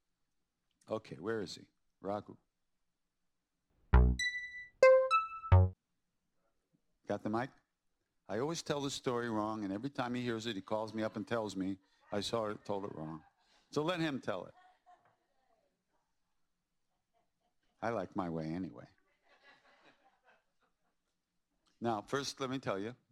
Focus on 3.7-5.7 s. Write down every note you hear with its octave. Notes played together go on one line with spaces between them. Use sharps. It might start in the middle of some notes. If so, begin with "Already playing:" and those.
B1
B6
C5
E6
F#2